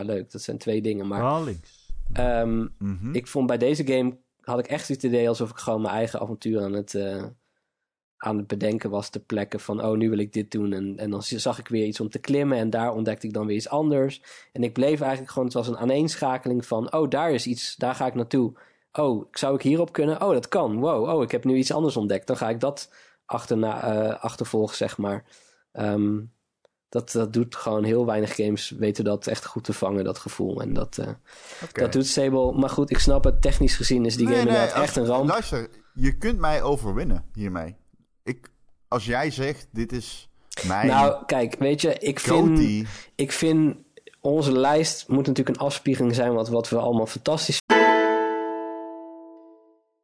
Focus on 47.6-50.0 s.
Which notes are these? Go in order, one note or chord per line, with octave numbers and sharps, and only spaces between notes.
E4 A4 B4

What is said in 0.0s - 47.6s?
leuk, dat zijn twee dingen. Maar Wel links. ehm, Mhm. ik vond bij deze game had ik echt het idee alsof ik gewoon mijn eigen avontuur aan het, eh, aan het bedenken was te plekken van oh nu wil ik dit doen. En, en dan zag ik weer iets om te klimmen en daar ontdekte ik dan weer iets anders. En ik bleef eigenlijk gewoon het was een aaneenschakeling van oh daar is iets daar ga ik naartoe. Oh zou ik hierop kunnen? Oh dat kan. Wow. Oh ik heb nu iets anders ontdekt. Dan ga ik dat achterna, eh, achtervolgen zeg maar. Ehm, dat, dat doet gewoon heel weinig games weten dat echt goed te vangen dat gevoel en dat eh, dat doet Sable. Maar goed, ik snap het. Technisch gezien is die Nee, game nee, inderdaad als- echt een ramp. Luister, je kunt mij overwinnen hiermee. Ik, als jij zegt, dit is mijn Nou, kijk, weet je, ik vind, ik vind onze lijst moet natuurlijk een afspiegeling zijn wat, wat we allemaal fantastisch